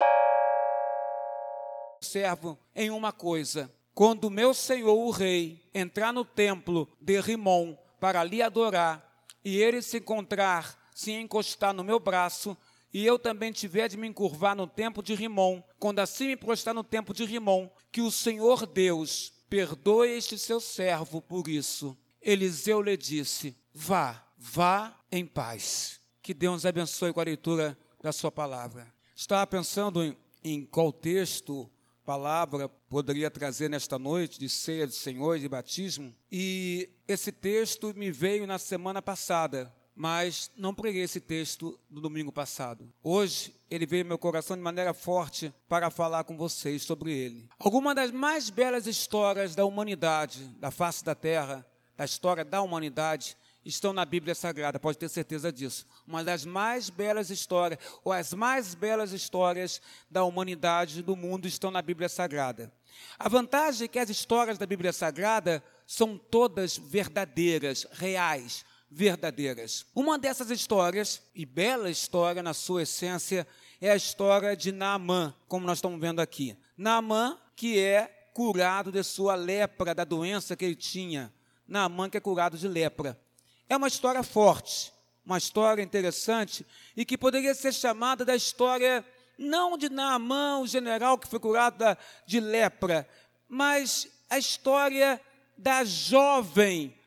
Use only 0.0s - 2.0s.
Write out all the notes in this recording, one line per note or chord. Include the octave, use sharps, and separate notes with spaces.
C#5 D5 F5 G#5 A#5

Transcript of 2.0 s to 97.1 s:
servo em uma coisa. Quando meu senhor, o rei, entrar no templo de Rimon para ali adorar, e ele se encontrar, se encostar no meu braço, e eu também tiver de me encurvar no templo de Rimon, quando assim me prostrar no templo de Rimon, que o Senhor Deus perdoe este seu servo por isso. Eliseu lhe disse: Vá, vá em paz. Que Deus abençoe com a leitura da sua palavra. Estava pensando em, em qual texto, palavra, poderia trazer nesta noite de ceia de Senhor de batismo. E esse texto me veio na semana passada, mas não preguei esse texto no domingo passado. Hoje ele veio ao meu coração de maneira forte para falar com vocês sobre ele. Algumas das mais belas histórias da humanidade, da face da terra, da história da humanidade, estão na Bíblia Sagrada, pode ter certeza disso. Uma das mais belas histórias, ou as mais belas histórias da humanidade, do mundo, estão na Bíblia Sagrada. A vantagem é que as histórias da Bíblia Sagrada são todas verdadeiras, reais, verdadeiras. Uma dessas histórias, e bela história na sua essência, é a história de Naamã, como nós estamos vendo aqui. Naamã, que é curado de sua lepra, da doença que ele tinha. Naamã, que é curado de lepra. É uma história forte, uma história interessante e que poderia ser chamada da história não de Naamã, o general que foi curado de lepra, mas a história da jovem